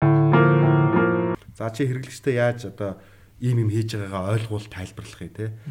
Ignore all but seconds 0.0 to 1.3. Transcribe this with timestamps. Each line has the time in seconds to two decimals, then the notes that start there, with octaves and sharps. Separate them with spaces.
0.02 A2 D3
0.32 F3 A#3
0.63 A2
0.93 F3 A#3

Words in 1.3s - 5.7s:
За чи хэрэглэгчтэй яаж одоо ийм юм хийж байгаагаа ойлгуул тайлбарлах юм тий.